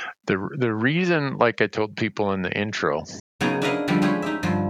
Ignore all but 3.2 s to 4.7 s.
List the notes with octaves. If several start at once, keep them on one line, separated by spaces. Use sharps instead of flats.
C#3 F#3 B3 D#4 G#4 A#4
D4 E4 A#4 B4 D#5 F5
D3 F3 G3
G#3 A3 C#4 E4 G4 G#4
D#4 G4 E5
G2 D3 F3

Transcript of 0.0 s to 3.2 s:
the the reason, like I told people in the intro,